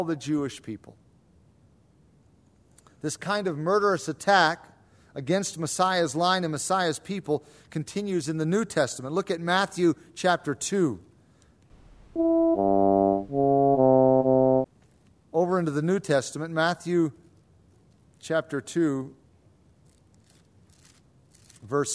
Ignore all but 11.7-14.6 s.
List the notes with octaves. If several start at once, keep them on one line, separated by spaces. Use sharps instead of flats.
E4
G2
C#3
C3
C3